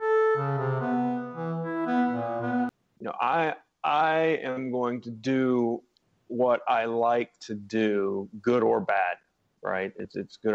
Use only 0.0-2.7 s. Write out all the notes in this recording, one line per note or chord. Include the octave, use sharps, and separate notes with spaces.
A4
C#3
C3
B3
E3
E4
B3
A#2
B3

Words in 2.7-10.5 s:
you know, I I am going to do what I like to do, good or bad, right? It's it's good.